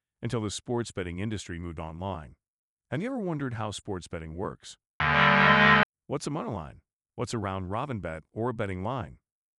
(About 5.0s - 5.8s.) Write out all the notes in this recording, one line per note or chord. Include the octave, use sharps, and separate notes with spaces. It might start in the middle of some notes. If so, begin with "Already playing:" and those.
Already playing: D#2 D3
G3
G#3